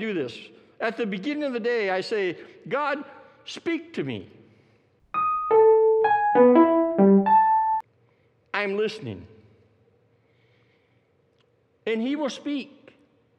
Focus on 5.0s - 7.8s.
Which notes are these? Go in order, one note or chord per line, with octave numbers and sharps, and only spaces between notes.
D#6
A4
G#5
B3
E4
G3
A5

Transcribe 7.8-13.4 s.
I'm listening. And He will speak.